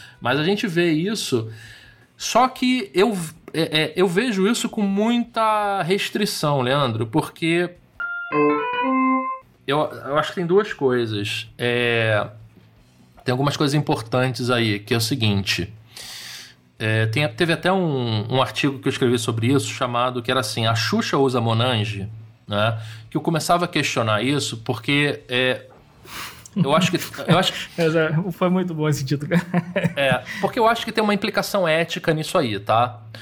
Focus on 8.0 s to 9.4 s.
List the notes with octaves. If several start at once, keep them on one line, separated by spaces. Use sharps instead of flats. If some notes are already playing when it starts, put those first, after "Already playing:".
Already playing: F5
D3 C5
A4
B4
B4
C4 C5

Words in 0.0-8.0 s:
Mas a gente vê isso. Só que eu, é, é, eu vejo isso com muita restrição, Leandro, porque